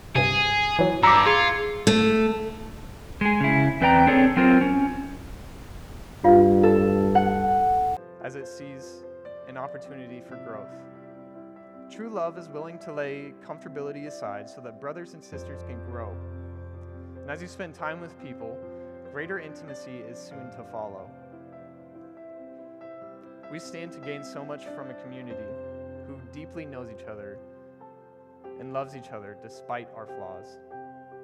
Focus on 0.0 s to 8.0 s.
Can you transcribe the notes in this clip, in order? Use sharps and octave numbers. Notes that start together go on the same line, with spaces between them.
G2 C3 G#4
E3 F#3
G2 A#5 D6 E6
F4 G#4 G#6 C#7
A3
G#3 G#4
C#3 E4
E2 C4 B4 D5 G5 A#5
C4 D4 G#4 A4 C#5
F#3 C4 F4 A#4 C5
C#4
G2 F4 D5 F5
A4
F#5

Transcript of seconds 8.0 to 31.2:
as it sees an opportunity for growth. True love is willing to lay comfortability aside so that brothers and sisters can grow. And as you spend time with people, greater intimacy is soon to follow. We stand to gain so much from a community who deeply knows each other and loves each other despite our flaws.